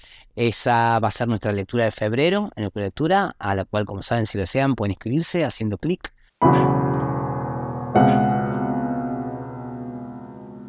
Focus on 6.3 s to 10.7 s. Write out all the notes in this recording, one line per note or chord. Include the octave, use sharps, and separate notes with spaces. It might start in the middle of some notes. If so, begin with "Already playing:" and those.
E1 E2 C#3 F#3 B5
C#2 B2 G#3 C4 F#5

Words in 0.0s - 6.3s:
Esa va a ser nuestra lectura de febrero, en la lectura, a la cual, como saben, si lo desean, pueden inscribirse haciendo clic